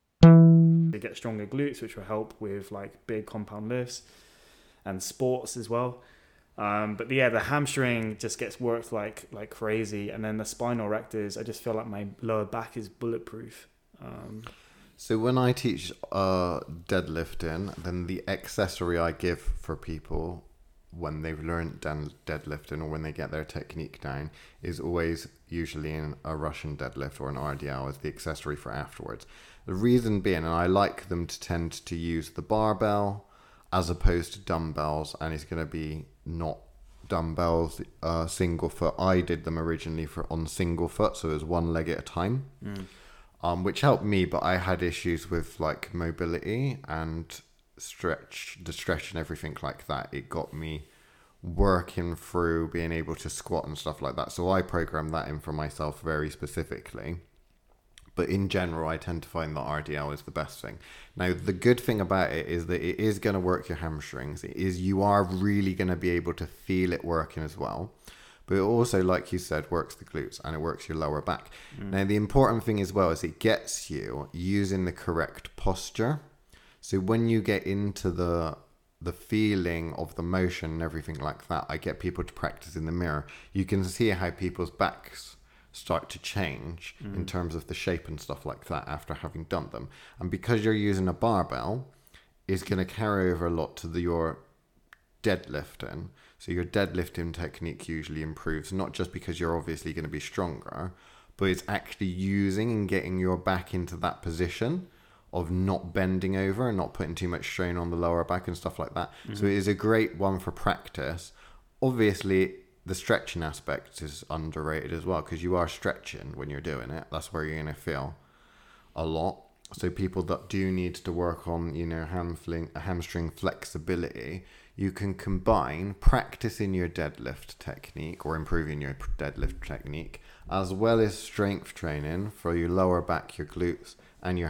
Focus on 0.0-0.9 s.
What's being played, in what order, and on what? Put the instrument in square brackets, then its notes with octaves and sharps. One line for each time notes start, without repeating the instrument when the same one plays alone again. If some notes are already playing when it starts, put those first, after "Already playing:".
[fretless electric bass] E3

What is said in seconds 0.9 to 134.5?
you get stronger glutes, which will help with like big compound lifts and sports as well. Um, but yeah, the hamstring just gets worked like like crazy, and then the spinal erectors. I just feel like my lower back is bulletproof. Um, So when I teach uh, deadlifting, then the accessory I give for people when they've learned deadlifting or when they get their technique down is always usually in a Russian deadlift or an RDL as the accessory for afterwards. The reason being, and I like them to tend to use the barbell as opposed to dumbbells, and it's going to be not dumbbells uh, single foot. I did them originally for on single foot, so it was one leg at a time um, which helped me, but I had issues with like mobility and stretch, the stretch and everything like that. It got me working through being able to squat and stuff like that. So I programmed that in for myself very specifically. But in general, I tend to find that RDL is the best thing. Now, the good thing about it is that it is going to work your hamstrings. It is you are really going to be able to feel it working as well. But it also, like you said, works the glutes and it works your lower back. Mm. Now, the important thing as well is it gets you using the correct posture. So when you get into the the feeling of the motion and everything like that, I get people to practice in the mirror. You can see how people's backs start to change in mm. terms of the shape and stuff like that after having done them. And because you're using a barbell, is going to carry over a lot to the, your deadlifting. So your deadlifting technique usually improves, not just because you're obviously going to be stronger, but it's actually using and getting your back into that position of not bending over and not putting too much strain on the lower back and stuff like that. So mm-hmm. it is a great one for practice. Obviously, the stretching aspect is underrated as well because you are stretching when you're doing it. That's where you're going to feel a lot. So people that do need to work on, you know, hamstring hamstring flexibility, you can combine practicing your deadlift technique or improving your deadlift technique as well as strength training for your lower back, your glutes and your